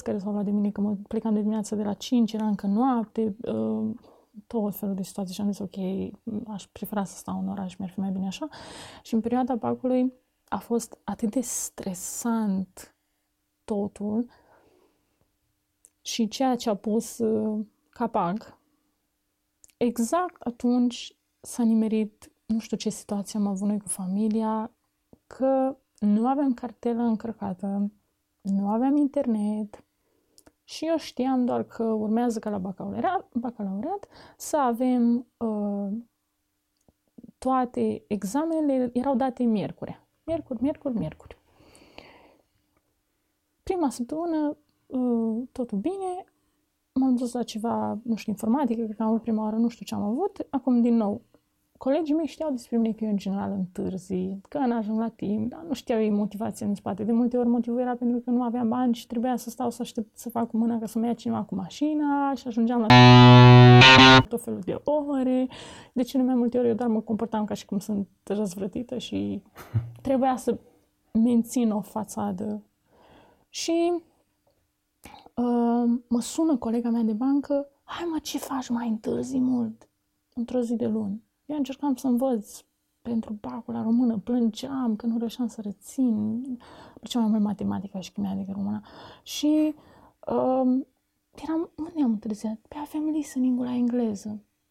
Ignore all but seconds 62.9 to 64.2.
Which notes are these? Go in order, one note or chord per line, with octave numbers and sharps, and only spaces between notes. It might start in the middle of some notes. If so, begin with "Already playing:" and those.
Already playing: B2
C3
C3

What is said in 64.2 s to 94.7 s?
tot felul de ore. De cele mai multe ori eu doar mă comportam ca și cum sunt răzvrătită și trebuia să mențin o fațadă. Și uh, mă sună colega mea de bancă, hai mă, ce faci mai întârzi mult? Într-o zi de luni. Eu încercam să învăț pentru bacul la română, plângeam că nu reușeam să rețin, ce mai mult matematica și chimia decât româna. Și uh, eram, unde am întârziat? Pe aveam listening la engleză.